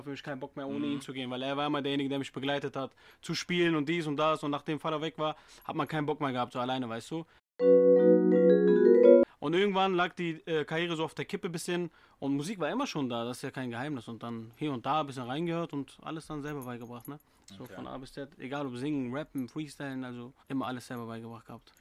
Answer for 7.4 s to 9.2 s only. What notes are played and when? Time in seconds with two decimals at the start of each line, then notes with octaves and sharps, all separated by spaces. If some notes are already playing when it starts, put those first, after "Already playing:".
7.59 F#3 C#4 F#4 B4
7.96 F#3 A#3 D#4 F#4
8.32 F#3 C#4 F4 B4
8.50 G#4
8.68 G#3 B3 F4 G#4
8.76 F#4
8.85 A#4
8.95 B4
9.03 B3 F4 C#5